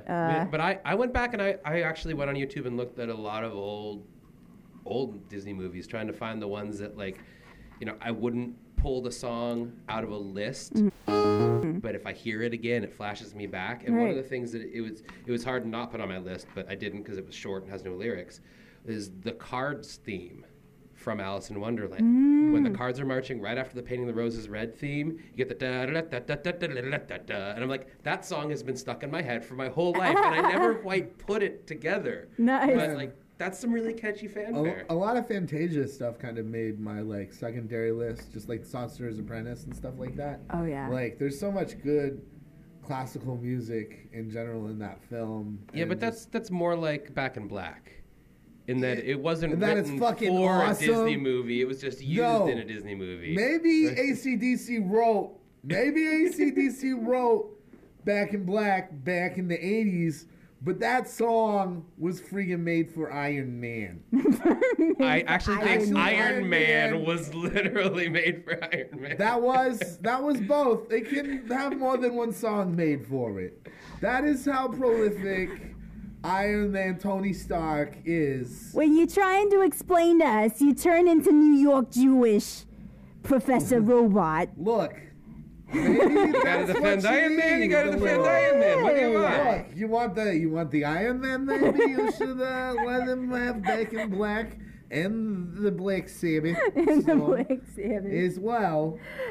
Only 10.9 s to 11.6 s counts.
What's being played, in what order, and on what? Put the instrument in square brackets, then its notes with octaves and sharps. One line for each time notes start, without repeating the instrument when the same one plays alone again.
[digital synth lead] G#2 [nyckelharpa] G#4
[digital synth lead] G#2
A#2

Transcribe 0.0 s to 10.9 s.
Uh, but I, I went back and I, I actually went on YouTube and looked at a lot of old old Disney movies, trying to find the ones that like, you know, I wouldn't pull the song out of a list,